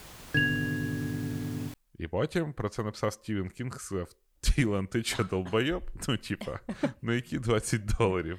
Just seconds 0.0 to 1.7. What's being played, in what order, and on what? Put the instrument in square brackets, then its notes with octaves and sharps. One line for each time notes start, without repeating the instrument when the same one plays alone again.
[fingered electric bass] G#1 B2 D3 [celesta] G#6 F7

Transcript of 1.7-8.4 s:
І потім про це написав Стівен Кінг, сказав: Тілан, ти що, долбойоб? Ну, типа, ну які 20 доларів?